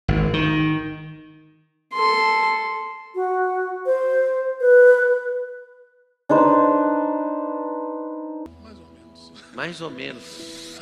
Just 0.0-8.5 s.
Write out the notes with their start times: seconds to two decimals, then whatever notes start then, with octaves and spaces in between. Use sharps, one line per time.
0.08 G#1
0.34 D#3
1.93 A4 C6
3.15 F#4
3.86 C5
4.61 B4
6.29 D4 D#4 B4 C5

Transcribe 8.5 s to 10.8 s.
Mais ou menos.